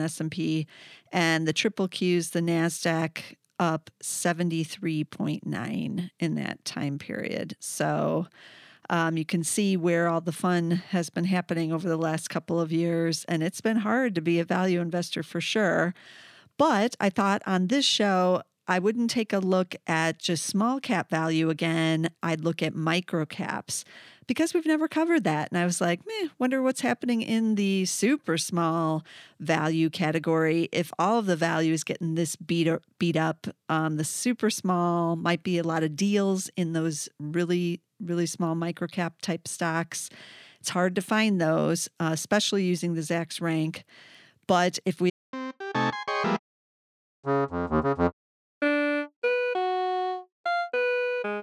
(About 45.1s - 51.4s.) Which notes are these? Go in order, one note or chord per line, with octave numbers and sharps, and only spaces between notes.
C4
G4
C3 A3 D#4 G#5 A5 C#6
G#5 C6
G#4 C#5 D#5 G5 C6 C#6
F3 G3 G#3 A#3 B4 E5
C#3
F2
D#2
C#3
F2
D4
B4
F#4
F5
B4
G#3